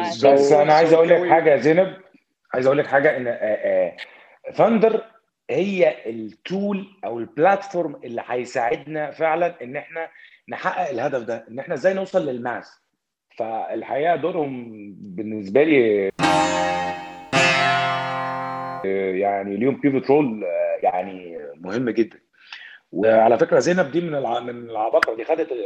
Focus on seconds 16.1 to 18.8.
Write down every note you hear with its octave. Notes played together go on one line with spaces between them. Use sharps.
F2 D#4
C3 F3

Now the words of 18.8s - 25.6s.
يعني ليهم pivotal role يعني مهم جدا. وعلى فكرة زينب دي من. من العباقرة دي خدت